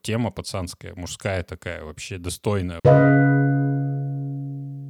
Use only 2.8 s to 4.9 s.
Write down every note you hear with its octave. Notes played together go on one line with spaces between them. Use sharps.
C#3 B4 D#5 F5